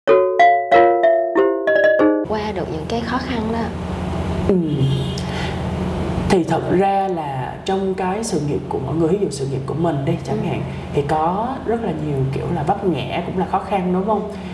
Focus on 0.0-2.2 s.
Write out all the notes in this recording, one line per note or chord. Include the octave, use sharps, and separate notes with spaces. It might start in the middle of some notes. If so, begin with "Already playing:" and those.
F#4 A4 C#5
F5
F4 A#4 C#5 F5
E5
E4 G4 C5
D#5
D5
D#5
D#4 G#4 C5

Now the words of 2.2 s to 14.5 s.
qua được những cái khó khăn đó? Ừ. Thì thật ra là trong cái sự nghiệp của mọi người ví dụ sự nghiệp của mình đi chẳng hạn thì có rất là nhiều kiểu là vấp ngã cũng là khó khăn đúng không